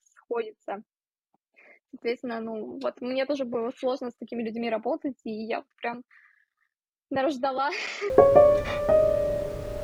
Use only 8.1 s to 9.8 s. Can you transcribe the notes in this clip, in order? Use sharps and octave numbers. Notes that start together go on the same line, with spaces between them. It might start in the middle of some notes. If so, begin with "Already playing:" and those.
Already playing: C5
C#5
D5
D#5